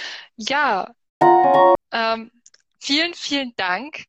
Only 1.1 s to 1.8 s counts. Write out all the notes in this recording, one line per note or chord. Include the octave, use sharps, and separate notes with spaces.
F4 F#5 A#5
C#4
A#5 C#6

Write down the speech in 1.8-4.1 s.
ähm, vielen, vielen Dank.